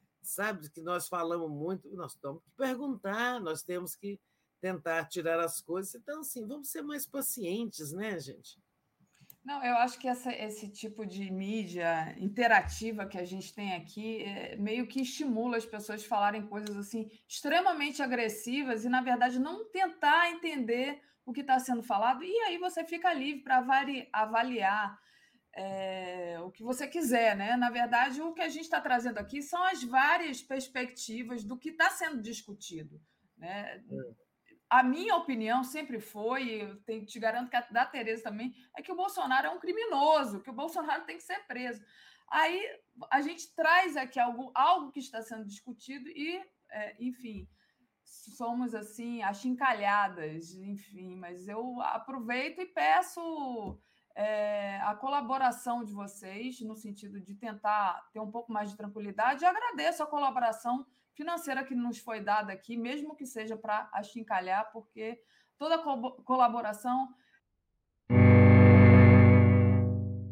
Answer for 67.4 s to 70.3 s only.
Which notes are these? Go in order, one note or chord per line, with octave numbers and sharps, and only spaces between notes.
G2 B2